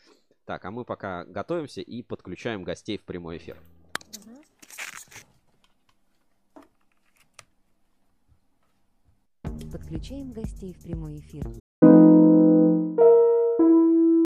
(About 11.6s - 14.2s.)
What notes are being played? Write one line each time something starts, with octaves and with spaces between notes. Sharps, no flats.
F3 A3 C4 D#4 B4
A#4 E5
E4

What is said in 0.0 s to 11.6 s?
Так, а мы пока готовимся и подключаем гостей в прямой эфир. Мгм. Подключаем гостей в прямой эфир.